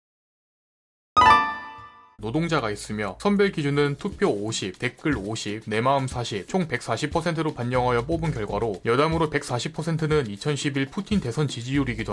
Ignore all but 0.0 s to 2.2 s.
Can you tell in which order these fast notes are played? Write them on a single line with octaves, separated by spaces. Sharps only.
D#6 B5 A5 D6